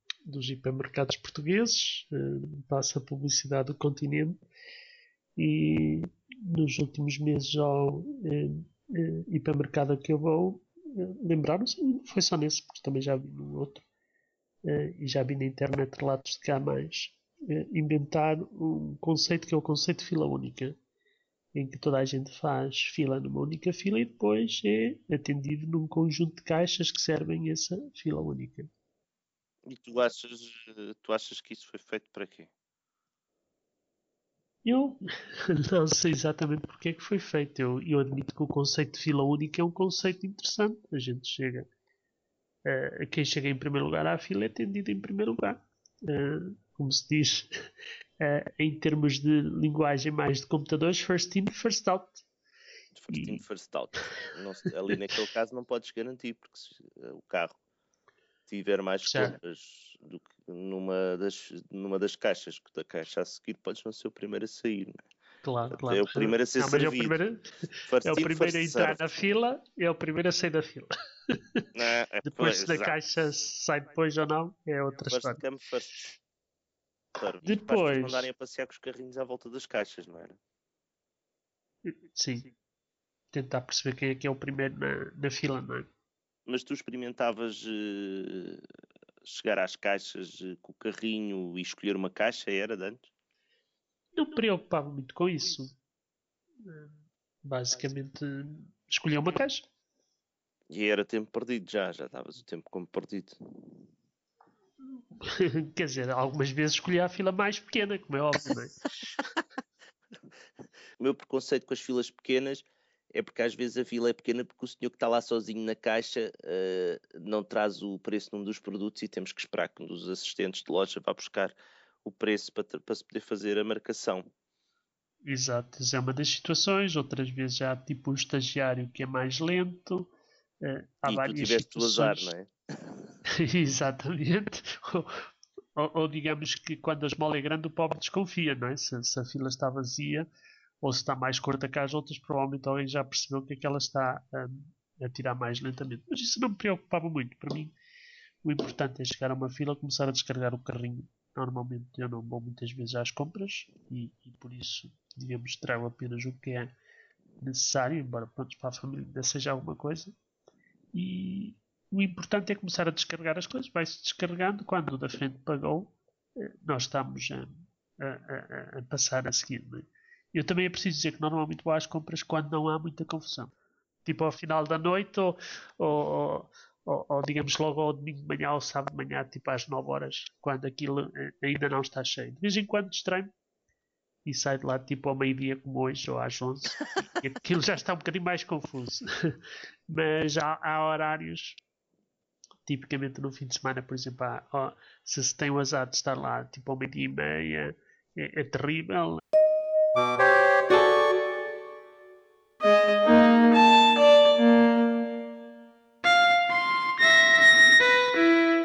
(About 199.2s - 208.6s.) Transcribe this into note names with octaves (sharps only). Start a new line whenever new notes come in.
D#5
B2 D6
G4 C5 C#5
F#4 G#4 A4 D5 C#6
G#3 D#5
A#3 D#4
A5
D5
A#3
F5
C6
E5 A#6
A#6
B4
E4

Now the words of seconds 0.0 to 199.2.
dos hipermercados portugueses, eh, passo a publicidade do continente e nos últimos meses ao eh, hipermercado que eu vou, lembraram-se, não foi só nesse, porque também já vi no outro, e já vi na internet relatos de cá mais, inventar um conceito que é o conceito de fila única em que toda a gente faz fila numa única fila e depois é atendido num conjunto de caixas que servem essa fila única. E tu achas, tu achas que isso foi feito para quê? Eu não sei exatamente porque é que foi feito. Eu, eu admito que o conceito de fila única é um conceito interessante. A gente chega. Uh, quem chega em primeiro lugar à fila é atendido em primeiro lugar. Uh, como se diz uh, em termos de linguagem mais de computadores, first in, first out. First in, first out. Não, ali naquele caso não podes garantir, porque se o carro tiver mais compras do que numa das, numa das caixas, que da caixa a seguir podes não ser o primeiro a sair, não é? Claro, claro. É o primeiro a ser não, servido. É o primeiro, é o primeiro a entrar serve. na fila e é o primeiro a sair da fila. Não, é, depois, se da caixa sai depois ou não, é outra first história. Come, first Claro, Depois. mandarem a passear com os carrinhos à volta das caixas, não era? Sim. Tentar perceber quem é que é o primeiro na, na fila, não é? Mas tu experimentavas uh, chegar às caixas uh, com o carrinho e escolher uma caixa, era de antes? Não me preocupava muito com isso. Basicamente, escolhia uma caixa. E era tempo perdido já, já estavas o tempo como perdido. Quer dizer, algumas vezes escolhi a fila mais pequena, como é óbvio, não é? o meu preconceito com as filas pequenas é porque às vezes a fila é pequena porque o senhor que está lá sozinho na caixa uh, não traz o preço de um dos produtos e temos que esperar que um dos assistentes de loja vá buscar o preço para, para se poder fazer a marcação. Exato, é uma das situações. Outras vezes há tipo um estagiário que é mais lento. Uh, há e tu tiveste situações... o azar, não é? Exatamente. Ou, ou, digamos que quando a esmola é grande o pobre desconfia, não é? Se, se, a fila está vazia ou se está mais curta que as outras, provavelmente alguém já percebeu que aquela está um, a tirar mais lentamente. Mas isso não me preocupava muito. Para mim, o importante é chegar a uma fila, começar a descarregar o carrinho. Normalmente eu não vou muitas vezes às compras e, e por isso, digamos, trago apenas o que é necessário, embora pronto, para a família seja alguma coisa. E, o importante é começar a descarregar as coisas. Vai-se descarregando. Quando o da frente pagou, eh, nós estamos a, a, a, a passar a seguir. É? Eu também é preciso dizer que normalmente vou às compras quando não há muita confusão. Tipo ao final da noite ou, ou, ou, ou digamos logo ao domingo de manhã ou sábado de manhã, tipo às 9 horas, quando aquilo eh, ainda não está cheio. De vez em quando estranho e sai de lá tipo ao meio-dia como hoje ou às 11. aquilo já está um bocadinho mais confuso. Mas há, há horários tipicamente no fim de semana, por exemplo, há, se se tem o azar de estar lá tipo ao meio-dia e meia, é, é terrível.